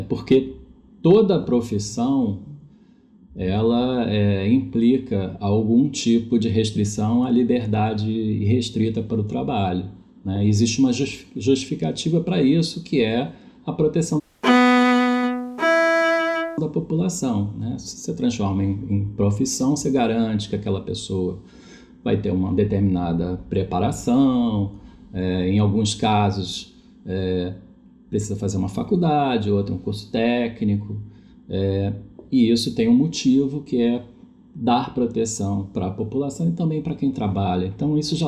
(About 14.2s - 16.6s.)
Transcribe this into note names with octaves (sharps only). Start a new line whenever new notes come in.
B3
E4